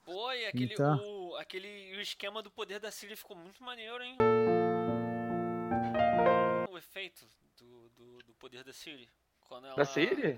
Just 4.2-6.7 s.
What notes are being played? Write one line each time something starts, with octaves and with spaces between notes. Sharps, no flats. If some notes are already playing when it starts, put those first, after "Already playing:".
Already playing: A#2 A4
F3
A#2
F3
A#2 G5
D#5
F5
F3
A#4
C5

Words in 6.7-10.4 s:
O efeito do, do, do poder da Siri. Quando ela, Da Siri?